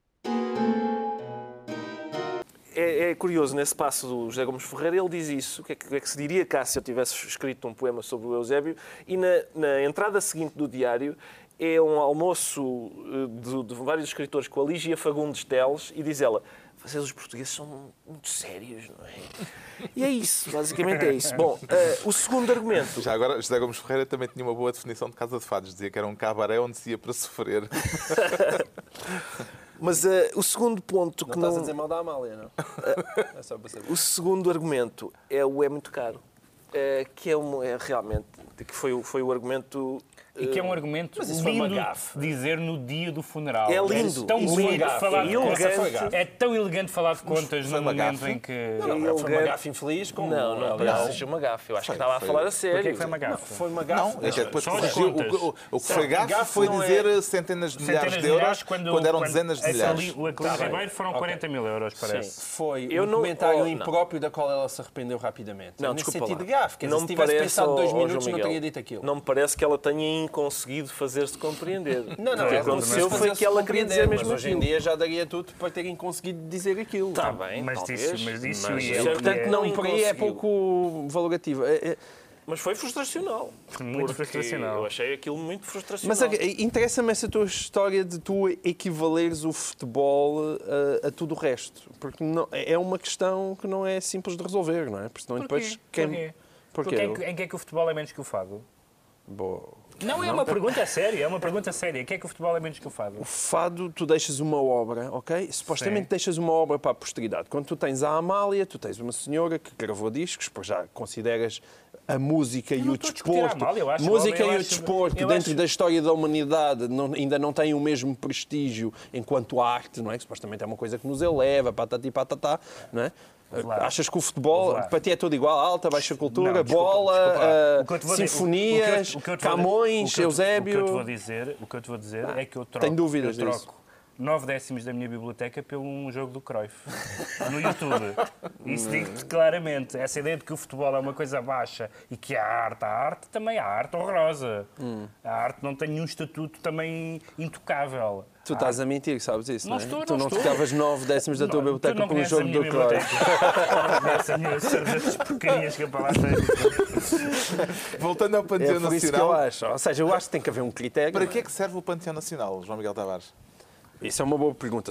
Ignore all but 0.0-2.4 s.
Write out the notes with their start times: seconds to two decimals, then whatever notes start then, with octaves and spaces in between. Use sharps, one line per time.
0.24 A#3 B3 F#4 G#4 A#4 C5
0.55 A3 A#3 C4 C#4 G#4 A4
1.18 B2
1.68 D#4 E4 G4 G#4 A#4
2.12 F4 F#4 A#4 D#5 E5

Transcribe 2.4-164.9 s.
é, é curioso, nesse passo do José Gomes Ferreira, ele diz isso. O que é que é que se diria cá se eu tivesse escrito um poema sobre o Eusébio? E na, na entrada seguinte do diário é um almoço eh, de, de vários escritores com a Lígia Fagundes Teles e diz ela vocês os portugueses são muito sérios, não é? E é isso, basicamente é isso. Bom, eh, o segundo argumento... Já agora, José Gomes Ferreira também tinha uma boa definição de Casa de Fados. Dizia que era um cabaré onde se ia para sofrer. Mas eh, o segundo ponto Não que estás não... a dizer mal da Amália, não? É só para saber. O segundo argumento é o é muito caro. Eh, que é, um, é realmente... Que foi, o- foi o argumento... E que é um argumento Mas isso foi uma lindo gafe. de dizer no dia do funeral. É lindo. tão foi bonito gafe. falar É de contas. elegante. É tão elegante falar de contas foi no momento gafe? em que. Não, não, foi uma gafe infeliz como... Não, não, aliás, não seja uma gafe. Eu acho Foi, que estava foi. a falar a Porquê sério. que foi uma gafe? Foi uma gafe. Não, é que depois corrigiu. O, o, o que foi gafe gafe foi não é- dizer centenas de milhares Centenas de euros milhares, quando, eram dezenas de milhares. O bem. Ribeiro foram Ok. 40 mil euros, parece. Foi um não- comentário oh, não. impróprio da qual ela se arrependeu rapidamente. Não, desculpa lá. Quer dizer, Não se me tivesse parece, pensado dois minutos, João não Miguel, teria dito aquilo. Não me parece que ela tenha conseguido fazer-se compreender. Não, não, o que aconteceu foi que ela queria dizer mesmo mas hoje em dia já daria tudo para terem conseguido dizer aquilo. Está bem, Mas talvez, isso- mas isso mas, e é- portanto, é- não por aí é pouco valorativo. É- é- Mas foi frustracional. Muito frustracional. Eu achei aquilo muito frustracional. Mas interessa-me essa tua história de tu equivaleres o futebol a, a tudo o resto. Porque não- é uma questão que não é simples de resolver, não é? Porque senão depois... quem- Porquê? Porque em, que- em que é que o futebol é menos que o fado? Boa. Não, é uma pergunta séria, é uma pergunta séria. Em que é que o futebol é menos que o fado? O fado, tu deixas uma obra, ok? Supostamente Sim. deixas uma obra para a posteridade. Quando tu tens a Amália, tu tens uma senhora que gravou discos, pois já consideras a música e não o desporto. Amália, eu acho- música eu e o acho- desporto, eu dentro acho- da história da humanidade, não- ainda não têm o mesmo prestígio enquanto arte, não é? Que supostamente é uma coisa que nos eleva, patati patatá, não é? Lá. Achas que o futebol, para ti é tudo igual? Alta, baixa cultura, Não, desculpa, bola, desculpa. ah, dizer- sinfonias, o o Camões, o te- Eusébio... O que eu te vou dizer, o que eu te vou dizer é que eu troco, Tenho dúvidas eu disso. Troco 9 décimos da minha biblioteca pelo um jogo do Cruyff no YouTube. Isso digo-te claramente. Essa ideia de que o futebol é uma coisa baixa e que a arte, a arte também há arte horrorosa. Hum. A arte não tem nenhum estatuto também intocável. Tu estás a mentir, sabes isso, não, Não é? estou, tu não não estou. trocavas nove décimos da tua Não, biblioteca não por um a jogo do biblioteca. Não conheces a minha certas porcarias que eu para lá. Voltando ao É Panteão por isso que eu Nacional, acho. Ou seja, eu acho que tem que haver um critério. para que é que serve o Panteão Nacional, João Miguel Tavares? Isso é uma boa pergunta.